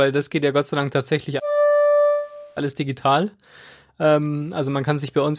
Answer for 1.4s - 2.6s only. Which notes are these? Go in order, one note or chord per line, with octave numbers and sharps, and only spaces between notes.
D5